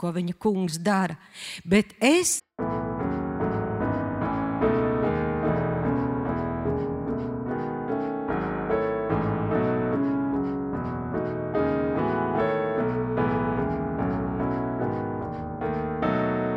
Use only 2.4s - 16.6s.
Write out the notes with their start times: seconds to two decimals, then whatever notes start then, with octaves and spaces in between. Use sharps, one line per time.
2.59 B1 A2 E3 B3
2.99 D#2 C#3 F#3 C#4
3.40 A1 G#2 F#3 A3
3.80 G#1 F#2 E3 B3 D#4
4.21 A1 A2 E3 A3 C#4
4.61 C#2 B2 A3 D#4 A4
5.03 D#2 D#3 G#3
5.43 E1 E2 B2 A3 D#4
5.83 C#2 B2 A3 C#4
6.24 E1 E2 B2 A3 E4
6.65 E1 D#2 C#3 G#3
7.06 C#2 B2 A3
7.46 D#3 G#3 B3 F#4
7.88 D#3 A3 C#4
8.28 G#1 G#2 F#3
8.69 D#3 A3 E4 A4 C#5
9.09 A1 G#2 E3 A3
9.51 B2 F#3 A3 D#4 A4
9.91 C#3 G#3 C#4 E4
10.31 C#2 C#3 F#3
10.72 F#1 E2 B2 F#3
11.13 E2 B2 A3 D#4 F#4
11.54 D#2 C#3 G#3 D#4 G#4
11.94 A2 E3 G#3 B3 F#4
12.35 D#3 A3 E4 A4 C#5
12.75 B1 B2 A3
13.17 B1 A2 E3 G#3 B3
13.57 D#2 C#3 E3 G#3
13.98 B1 A2 F#3 C#4
14.39 B2 F#3 A3 C#4 E4
14.79 G#2 D#3 G#3 B3 F#4
15.20 E1 D#2 D#3
15.61 D#2 D#3 A3
16.02 B2 F#3 A3 D#4 A4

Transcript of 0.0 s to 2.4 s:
ko viņa kungs dara. Bet es